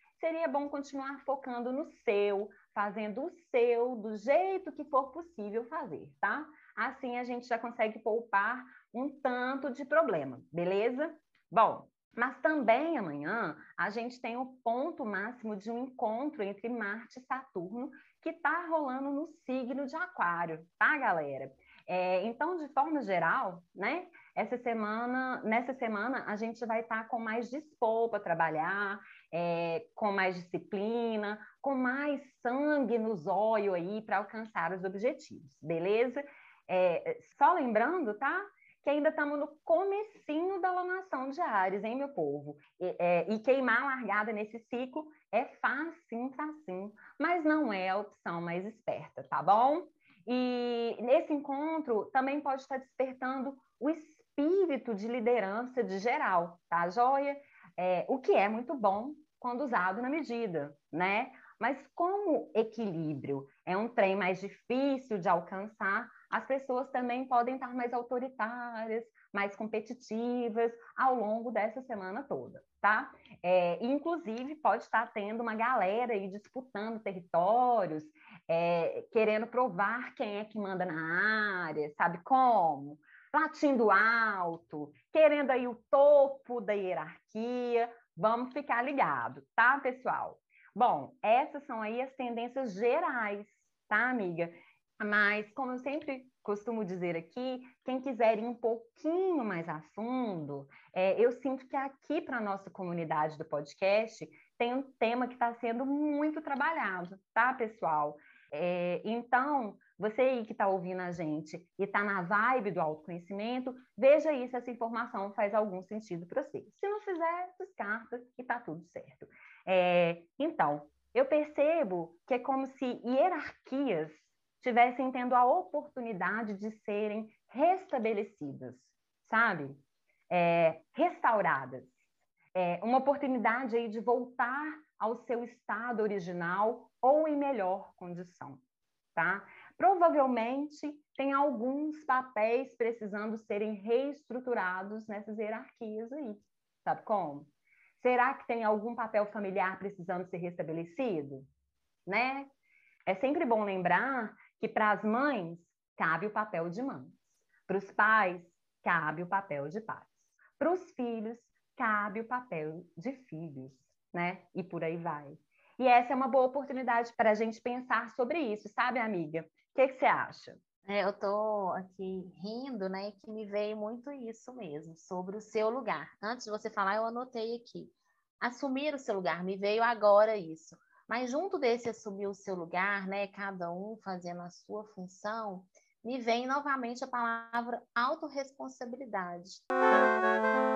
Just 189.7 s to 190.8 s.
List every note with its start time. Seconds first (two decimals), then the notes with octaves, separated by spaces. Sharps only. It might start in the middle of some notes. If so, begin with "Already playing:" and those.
Already playing: C4 F#4
189.81 A4
189.91 A3 C#5
190.01 C5
190.22 A3 C#5
190.43 C5
190.53 C4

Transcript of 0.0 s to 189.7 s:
seria bom continuar focando no seu, fazendo o seu do jeito que for possível fazer, tá? Assim a gente já consegue poupar um tanto de problema, beleza? Bom, mas também amanhã a gente tem o ponto máximo de um encontro entre Marte e Saturno que está rolando no signo de Aquário, tá, galera? É, então, de forma geral, né? Essa semana, nessa semana, a gente vai estar tá com mais dispor para trabalhar, é, com mais disciplina, com mais sangue no zóio aí para alcançar os objetivos, beleza? É, só lembrando, tá? Que ainda estamos no comecinho da alunação de Ares, hein, meu povo? E, é, e queimar a largada nesse ciclo é facinho, facinho, mas não é a opção mais esperta, tá bom? E nesse encontro também pode estar despertando o espírito de liderança de geral, tá, joia? É, o que é muito bom quando usado na medida, né? Mas como equilíbrio é um trem mais difícil de alcançar, as pessoas também podem estar mais autoritárias, mais competitivas ao longo dessa semana toda, tá? É, inclusive, pode estar tendo uma galera aí disputando territórios, é, querendo provar quem é que manda na área, sabe como? Latindo alto, querendo aí o topo da hierarquia, Vamos ficar ligado, tá, pessoal? Bom, essas são aí as tendências gerais, tá, amiga? Mas, como eu sempre costumo dizer aqui, quem quiser ir um pouquinho mais a fundo, é, eu sinto que aqui para a nossa comunidade do podcast tem um tema que está sendo muito trabalhado, tá, pessoal? É, então, você aí que está ouvindo a gente e está na vibe do autoconhecimento, veja aí se essa informação faz algum sentido para você. Se não fizer, descarta e está tudo certo. É, então, eu percebo que é como se hierarquias tivessem tendo a oportunidade de serem restabelecidas, sabe? É, restauradas. É, uma oportunidade aí de voltar ao seu estado original ou em melhor condição, tá? Provavelmente tem alguns papéis precisando serem reestruturados nessas hierarquias aí. Sabe como? Será que tem algum papel familiar precisando ser restabelecido? Né? É sempre bom lembrar que para as mães cabe o papel de mães, para os pais cabe o papel de pais, para os filhos cabe o papel de filhos, né? E por aí vai. E essa é uma boa oportunidade para a gente pensar sobre isso, sabe, amiga? O que, você acha? É, eu estou aqui rindo, né? Que me veio muito isso mesmo, sobre o seu lugar. Antes de você falar, eu anotei aqui. Assumir o seu lugar, me veio agora isso. Mas junto desse assumir o seu lugar, né? Cada um fazendo a sua função, me vem novamente a palavra autorresponsabilidade,